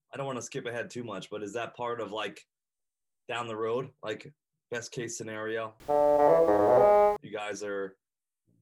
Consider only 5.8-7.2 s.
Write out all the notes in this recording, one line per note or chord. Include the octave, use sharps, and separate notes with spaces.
D3
D3
E3
G#2
G#2
B2
G#3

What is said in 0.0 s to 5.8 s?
I don't want to skip ahead too much, but is that part of like down the road, like best case scenario?